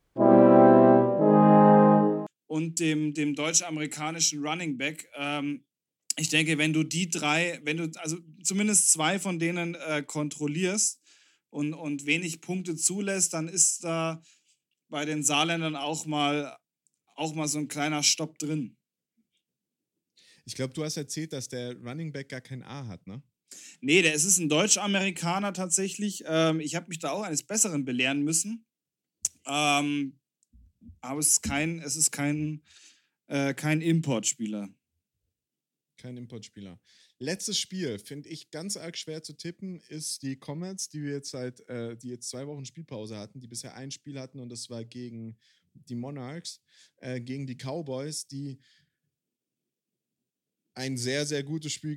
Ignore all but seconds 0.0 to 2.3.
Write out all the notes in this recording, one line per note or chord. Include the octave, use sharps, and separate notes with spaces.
B2 G3 C4 E4
D#3 G#3 C4 D#4 G#4